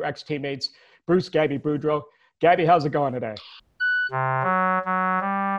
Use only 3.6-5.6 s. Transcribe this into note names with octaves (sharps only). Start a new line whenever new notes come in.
F#6
C3
F#3
F#3
G3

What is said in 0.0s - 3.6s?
your ex teammates, Bruce Gabby Boudreau. Gabby, how's it going today?